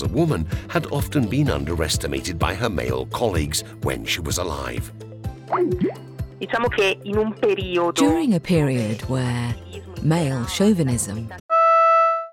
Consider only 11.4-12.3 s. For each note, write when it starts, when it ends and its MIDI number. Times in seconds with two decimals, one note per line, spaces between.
11.51 12.25 76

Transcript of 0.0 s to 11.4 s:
a woman, had often been underestimated by her male colleagues when she was alive. During a period where male chauvinism